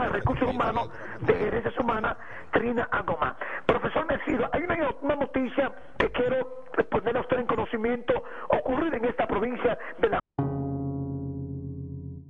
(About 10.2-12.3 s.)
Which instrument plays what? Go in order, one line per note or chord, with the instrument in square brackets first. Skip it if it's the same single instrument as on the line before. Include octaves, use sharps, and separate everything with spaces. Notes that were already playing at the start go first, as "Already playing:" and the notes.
[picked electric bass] F1 C#3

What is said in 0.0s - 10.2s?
de recursos humanos de gerencias humanas, Trina Agoma. Profesor Mesido, hay una, una noticia que quiero poner a usted en conocimiento en esta provincia de La